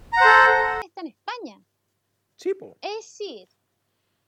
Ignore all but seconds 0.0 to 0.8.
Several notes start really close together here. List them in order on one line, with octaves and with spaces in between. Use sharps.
A#5 F#5 C5 A4